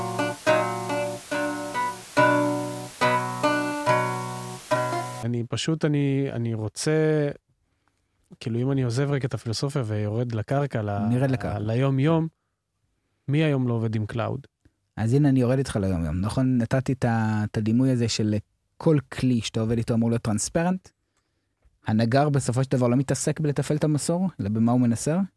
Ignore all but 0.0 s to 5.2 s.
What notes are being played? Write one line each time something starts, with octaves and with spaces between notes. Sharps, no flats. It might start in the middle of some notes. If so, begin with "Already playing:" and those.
Already playing: A#2 F#3
D4
A#2 F#3 D#4
D4
A#2 F#3 D4
B3
B2 F#3 D4
B2 F#3 B3
D4
B2 F#3
B2 F#3 D#4
F4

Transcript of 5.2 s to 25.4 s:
אני פשוט, אני, אני רוצה, כאילו אם אני עוזב רגע את הפילוסופיה ויורד לקרקע, נרד לקרקע. ליום יום, מי היום לא עובד עם cloud? אז הנה אני יורד איתך ליום יום, נכון? נתתי את הדימוי הזה של כל כלי שאתה עובד איתו אמור להיות transparent. הנגר בסופו של דבר לא מתעסק בלתפעל את המסור, אלא במה הוא מנסר.